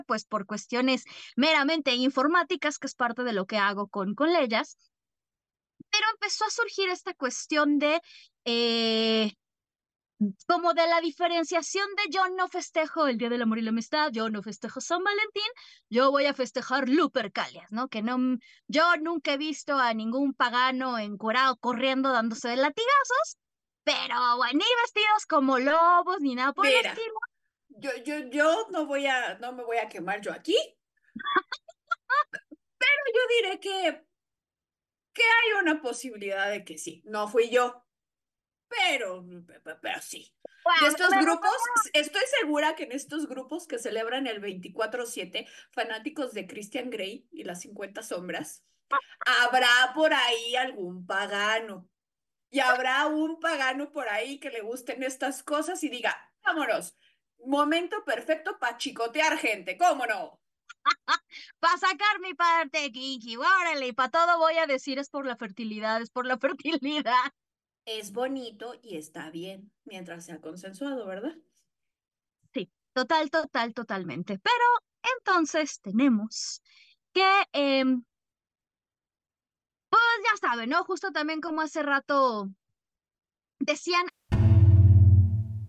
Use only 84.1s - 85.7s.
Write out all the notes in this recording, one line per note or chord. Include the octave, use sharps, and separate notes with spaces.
F#2 A2